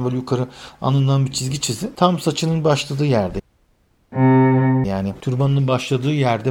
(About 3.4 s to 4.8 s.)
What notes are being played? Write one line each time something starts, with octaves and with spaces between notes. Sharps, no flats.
C3